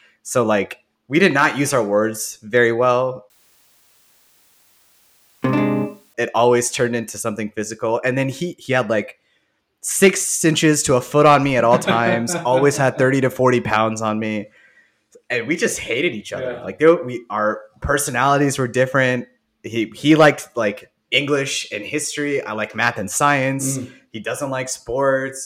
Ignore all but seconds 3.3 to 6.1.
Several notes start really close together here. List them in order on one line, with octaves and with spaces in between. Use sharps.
C3 G#2 D4 G#3